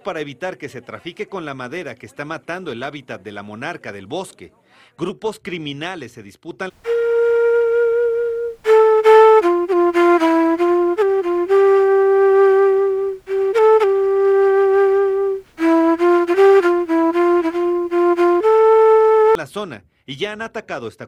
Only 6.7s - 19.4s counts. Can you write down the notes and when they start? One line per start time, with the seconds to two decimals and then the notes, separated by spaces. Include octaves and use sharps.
6.86 A#4
8.66 A4
9.04 A4
9.43 F4
9.68 G4
9.72 F4
9.94 F4
10.20 E4
10.58 F4
10.97 A4
11.02 G4
11.23 F4
11.48 G4
13.28 G4
13.54 A#4
13.58 A4
13.80 A4
13.83 G4
15.59 E4
15.99 F4
16.27 F4
16.36 G4
16.63 F4
16.87 E4
17.13 F4
17.43 E4
17.53 F4
17.90 F4
18.17 F4
18.42 A4